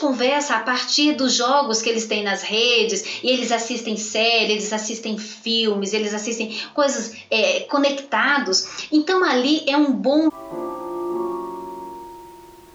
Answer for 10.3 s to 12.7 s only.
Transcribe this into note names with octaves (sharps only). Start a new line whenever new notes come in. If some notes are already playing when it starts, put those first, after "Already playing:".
Already playing: C#4 E4 G4
F3 A#3 D4
F#3 A#3 C#4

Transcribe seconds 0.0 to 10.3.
conversa a partir dos jogos que eles têm nas redes e eles assistem séries, eles assistem filmes, eles assistem coisas é, conectados. Então ali é um bom